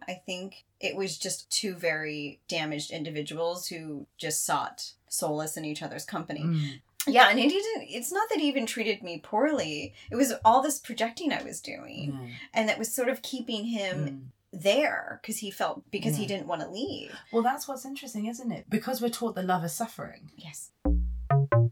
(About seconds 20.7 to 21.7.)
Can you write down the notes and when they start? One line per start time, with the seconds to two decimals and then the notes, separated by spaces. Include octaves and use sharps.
20.85 A#1
21.30 C#3
21.52 A#2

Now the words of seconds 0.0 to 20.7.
I think it was just two very damaged individuals who just sought solace in each other's company. Mm. Yeah, and he didn't. It's not that he even treated me poorly. It was all this projecting I was doing, Mm. and that was sort of keeping him Mm. there because he felt because he didn't want to leave. Well, that's what's interesting, isn't it? Because we're taught that love is suffering, Yes.